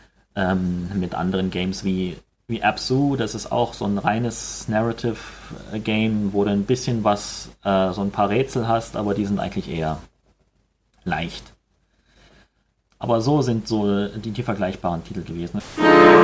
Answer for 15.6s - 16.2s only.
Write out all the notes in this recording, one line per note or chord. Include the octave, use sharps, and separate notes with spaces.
D3 F3 G#3 D#4